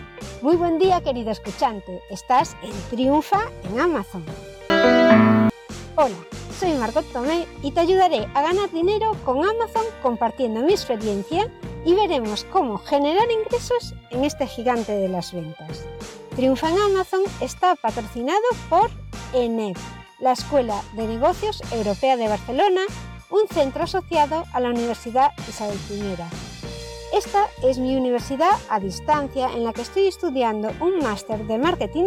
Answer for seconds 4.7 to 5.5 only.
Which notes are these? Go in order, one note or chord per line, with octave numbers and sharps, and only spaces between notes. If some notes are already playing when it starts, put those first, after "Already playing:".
Already playing: G3 E4
B3
A2